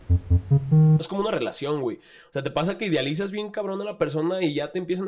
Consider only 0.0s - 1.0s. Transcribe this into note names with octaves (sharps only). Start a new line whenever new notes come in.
F2
F2
C#3
D#3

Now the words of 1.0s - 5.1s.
Es como una relación, güey. O sea, te pasa que idealizas bien cabrón a la persona y ya te empiezan